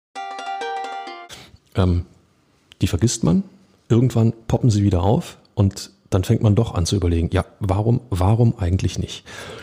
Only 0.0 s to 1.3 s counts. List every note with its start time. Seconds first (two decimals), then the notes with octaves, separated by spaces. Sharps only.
0.15 G4 F5
0.31 D5
0.39 F5
0.46 G4
0.61 A#4 G5
0.76 G4
0.84 F5
0.92 D5
1.07 F4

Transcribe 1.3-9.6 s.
Ähm, die vergisst man, irgendwann poppen sie wieder auf und dann fängt man doch an zu überlegen, ja, warum, warum eigentlich nicht?